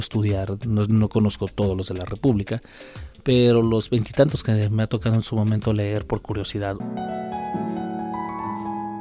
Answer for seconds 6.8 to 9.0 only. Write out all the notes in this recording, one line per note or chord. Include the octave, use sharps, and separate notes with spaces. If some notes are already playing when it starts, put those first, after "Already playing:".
Already playing: B2 F#3 A3
F#5
E5
G#5
A2 F#3 A3
F#5
G#5
B5
C#6
A5
A2 G#3 B5
G#5